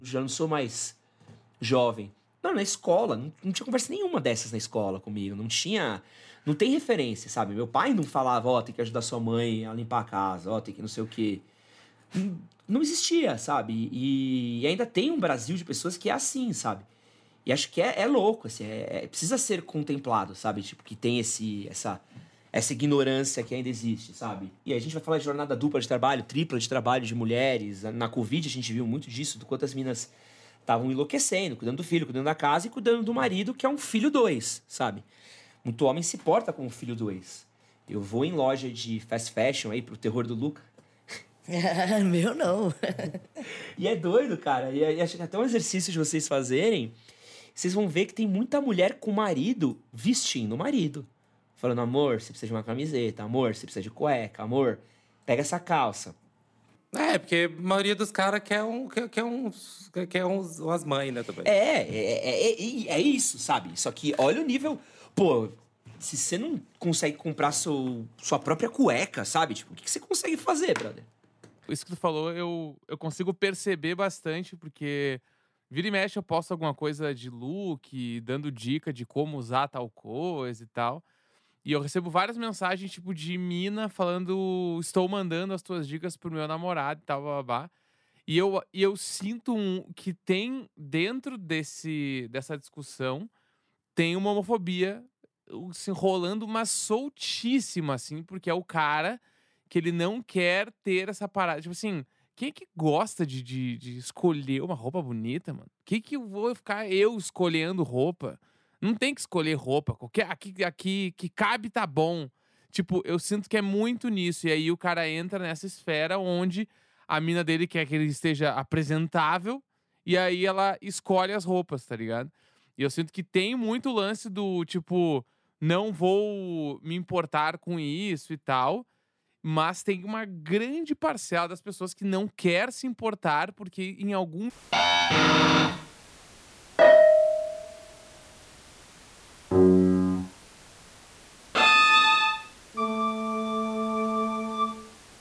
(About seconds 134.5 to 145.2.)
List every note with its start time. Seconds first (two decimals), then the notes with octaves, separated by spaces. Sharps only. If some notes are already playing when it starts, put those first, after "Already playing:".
134.73 F5 G5
135.11 F2 D#3
136.79 D#5 E5
139.51 F#2
141.54 A5 D#6
142.77 A3 D6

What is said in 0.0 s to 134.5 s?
Já não sou mais jovem. Não, na escola, não, não tinha conversa nenhuma dessas na escola comigo. Não tinha. Não tem referência, sabe? Meu pai não falava, ó, tem que ajudar sua mãe a limpar a casa, ó, tem que não sei o quê. Não- existia, sabe? E, e ainda tem um Brasil de pessoas que é assim, sabe? E acho que é, é louco, assim, é, é- precisa ser contemplado, sabe? Tipo, que tem esse, essa, essa ignorância que ainda existe, sabe? E a gente vai falar de jornada dupla de trabalho, tripla de trabalho de mulheres. Na Covid a gente viu muito disso, do quanto as minas estavam enlouquecendo, cuidando do filho, cuidando da casa e cuidando do marido, que é um filho dois, sabe? Muito homem se porta como um filho dois. Eu vou em loja de fast fashion aí pro terror do Luca. Meu não. E é doido, cara. E, acho que até um exercício de vocês fazerem, vocês vão ver que tem muita mulher com marido vestindo o marido. Falando, amor, você precisa de uma camiseta, amor, você precisa de cueca, amor, pega essa calça. É, porque a maioria dos caras quer, um, quer, quer, uns, quer, quer uns, umas mães, né, também. É, é, é, é, é isso, sabe? Só que olha o nível. Pô, se você não consegue comprar seu, sua própria cueca, sabe? Tipo, o que, que você consegue fazer, brother? Isso que tu falou, eu, eu consigo perceber bastante, porque vira e mexe eu posto alguma coisa de look, dando dica de como usar tal coisa e tal. E eu recebo várias mensagens, tipo, de mina falando: estou mandando as tuas dicas pro meu namorado e tal, blá. E eu, e eu sinto um, que tem dentro desse, dessa discussão, tem uma homofobia se enrolando, mas soltíssima, assim, porque é o cara que ele não quer ter essa parada. Tipo assim, quem é que gosta de, de, de escolher uma roupa bonita, mano? Quem que eu vou ficar eu escolhendo roupa? Não tem que escolher roupa. Qualquer aqui, aqui que cabe tá bom. Tipo, eu sinto que é muito nisso. E aí o cara entra nessa esfera onde a mina dele quer que ele esteja apresentável. E aí ela escolhe as roupas, tá ligado? E eu sinto que tem muito lance do tipo, não vou me importar com isso e tal. Mas tem uma grande parcela das pessoas que não quer se importar porque em algum